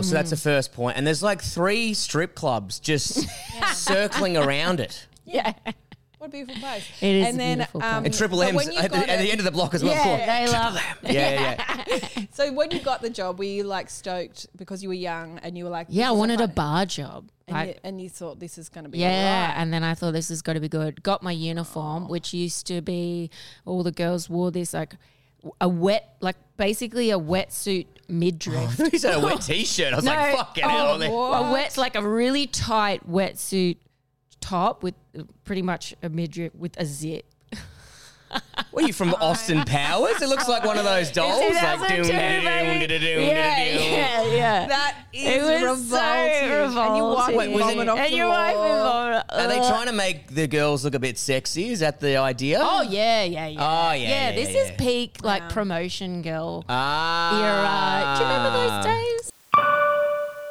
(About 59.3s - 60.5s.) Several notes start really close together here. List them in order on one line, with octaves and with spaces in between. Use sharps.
D6 D5 F#6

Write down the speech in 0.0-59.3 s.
So that's the first point. And there's like three strip clubs just circling around it. yeah. What a beautiful place. It is And a then, beautiful um, place. And Triple M's at the, got at the end of the block as well. Yeah, Come on. they love it. Yeah, yeah, yeah. So when you got the job, were you like stoked because you were young and you were like, Yeah, I wanted a bar job. and, Like, you, and you thought this is going to be Yeah, alright. and then I thought this is got to be good. Got my uniform, which used to be all the girls wore this like a wet, like basically a wetsuit midriff. He said a wet t-shirt. I was like, fucking hell. man. a wet, like a really tight wetsuit top with pretty much a midriff with a zip. What are you from Austin Powers? It looks like one of those dolls. Like, 2002, doom, baby. doom, doom, yeah, doom, doom. yeah, yeah. That is It was revolting. so And you wipe revolting. Wait, was it- vomit off and the your wife wall. involved. Are they trying to make the girls look a bit sexy? Is that the idea? Oh yeah, yeah, yeah. Oh, yeah, yeah. yeah, this yeah. is peak like promotion girl Ah. era. Do you remember those days?